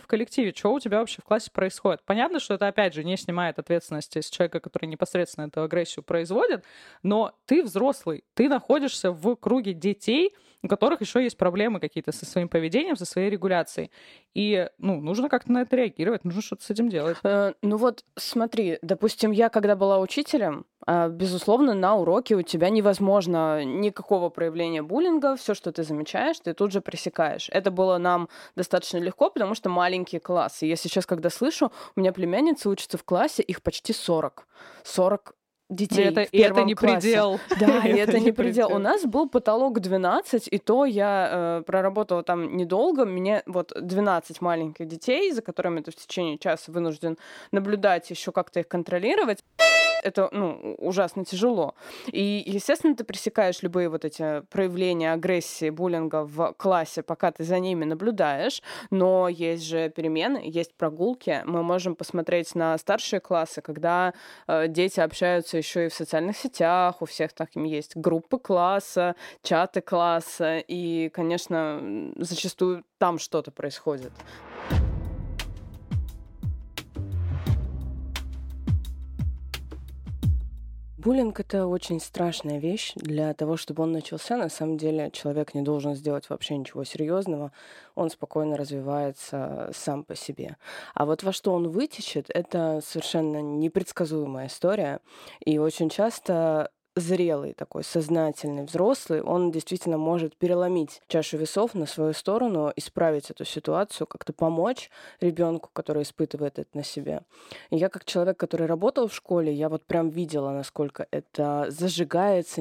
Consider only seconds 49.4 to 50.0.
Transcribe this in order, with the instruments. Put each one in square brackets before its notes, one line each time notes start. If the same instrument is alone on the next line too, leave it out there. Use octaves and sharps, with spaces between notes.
[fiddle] E5